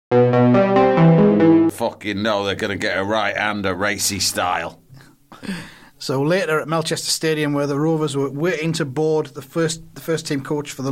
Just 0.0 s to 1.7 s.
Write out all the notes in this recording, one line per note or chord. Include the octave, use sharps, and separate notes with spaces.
B2
B2
G3
C4
E3
G#2
E3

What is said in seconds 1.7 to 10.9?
fucking know, they're going to get a right hander racy style. So later at Melchester Stadium, where the Rovers were waiting to board the first the first team coach for the